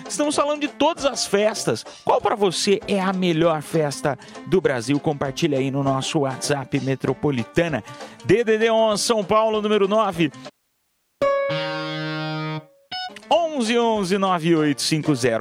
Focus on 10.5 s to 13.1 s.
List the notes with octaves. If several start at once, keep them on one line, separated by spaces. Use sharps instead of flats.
C#5
D#3
F#5